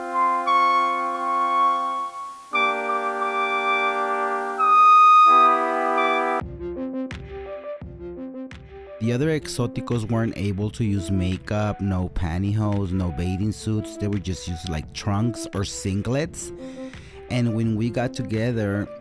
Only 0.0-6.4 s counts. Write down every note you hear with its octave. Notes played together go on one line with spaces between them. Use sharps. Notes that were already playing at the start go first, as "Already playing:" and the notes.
Already playing: C4 F4
C6
C#6
C#6
A#3 D4 G4 D6
D6
D6
D#6
B3 E4 G4
D6